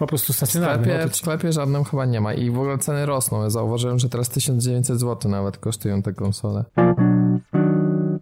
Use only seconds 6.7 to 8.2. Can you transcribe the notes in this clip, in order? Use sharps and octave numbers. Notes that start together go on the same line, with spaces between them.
B1 F3 A#3 F4 D5 G#5
B2 F#3 D4
D#3 F#3 D4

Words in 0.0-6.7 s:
Po prostu stacjonarnie. W sklepie, w sklepie żadnym chyba nie ma i w ogóle ceny rosną. Ja zauważyłem, że teraz 1900 zł nawet kosztują te konsole.